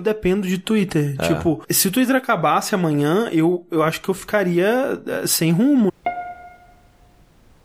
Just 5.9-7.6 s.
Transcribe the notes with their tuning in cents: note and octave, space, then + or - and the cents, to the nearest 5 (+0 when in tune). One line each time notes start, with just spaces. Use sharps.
F5 +35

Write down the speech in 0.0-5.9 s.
dependo de Twitter. É. Tipo, se o Twitter acabasse amanhã, eu, eu acho que eu ficaria é, sem rumo